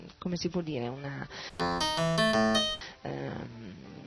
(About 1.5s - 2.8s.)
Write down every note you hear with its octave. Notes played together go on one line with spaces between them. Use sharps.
F2
D#4
E3
A3
A2
D#5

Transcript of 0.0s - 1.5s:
come si può dire, una,